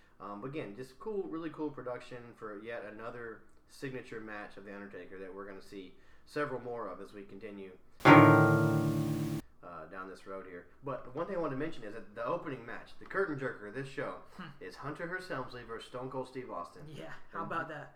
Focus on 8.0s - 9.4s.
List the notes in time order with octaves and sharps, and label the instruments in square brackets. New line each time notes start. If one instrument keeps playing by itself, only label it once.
[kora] A2 D3 D#3 A#4